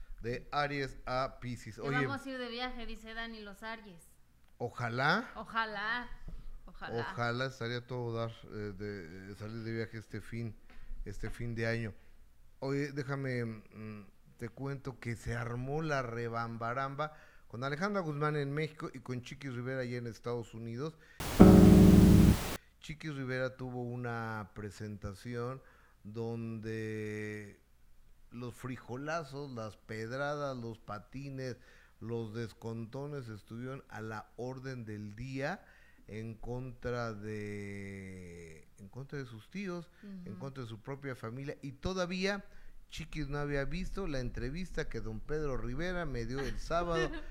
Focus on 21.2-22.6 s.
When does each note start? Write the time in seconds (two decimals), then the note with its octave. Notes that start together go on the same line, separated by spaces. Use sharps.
21.39 D1 A1 G#2 F#3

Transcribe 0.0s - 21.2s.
de Aries a Pisces. Oye, vamos a ir de viaje, dice Dani los Aries. Ojalá. Ojalá. Ojalá. Ojalá estaría todo dar eh, de, salir de viaje este fin, este fin de año. Oye, déjame, mm, te cuento que se armó la rebambaramba con Alejandra Guzmán en México y con Chiqui Rivera allá en Estados Unidos.